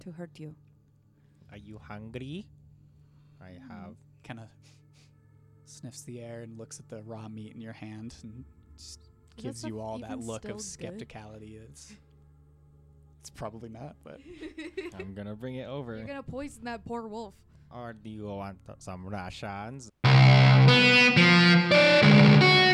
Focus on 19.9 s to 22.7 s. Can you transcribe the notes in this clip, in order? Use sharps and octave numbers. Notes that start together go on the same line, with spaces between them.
C2
B3
F3
D#4 D5
D2 G#3
F#4